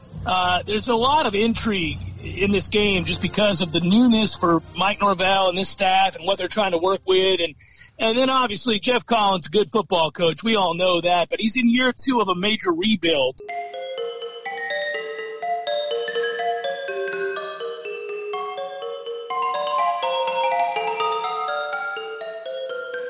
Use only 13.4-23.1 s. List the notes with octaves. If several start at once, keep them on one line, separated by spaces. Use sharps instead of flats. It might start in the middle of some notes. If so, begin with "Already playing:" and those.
Already playing: G#4
F5 C7
C5
A#4
A#4
G5 B6
A#6
D5 A#6
A#6
A4 B6
A4
F5
D5
A#4
A6
A#4
G#6
F5
C#5
G4 G6
G6
G4 F#6
D#5 D6
A#4
G#4
G#4
F#5 C#6
C#5
A#4
A#4
F#5 C6
B5
D5 B5
C6
F5 G#5
C5 A#5
C5 A#5
G#5
F5
G#5
A4 G#5
A#5
A4 D#6
D#6
F#5 E6
D5 F6
G5 F6
A4
E5
C5
B4 F6
B4 G6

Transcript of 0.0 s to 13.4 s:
Uh, there's a lot of intrigue in this game just because of the newness for Mike Norvell and this staff and what they're trying to work with. And, and then obviously Jeff Collins, a good football coach. We all know that, but he's in year two of a major rebuild.